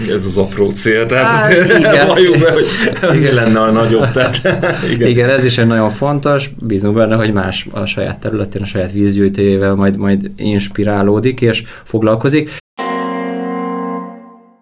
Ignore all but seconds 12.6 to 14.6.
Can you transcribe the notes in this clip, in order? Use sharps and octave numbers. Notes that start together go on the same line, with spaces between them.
F#3 A#3 C4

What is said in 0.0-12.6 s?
Ez az apró cél, tehát Á, azért igen. valljuk be, hogy igen. lenne a nagyobb. Tehát, igen. igen. ez is egy nagyon fontos, bízunk benne, hogy más a saját területén, a saját vízgyűjtőjével majd, majd inspirálódik és foglalkozik.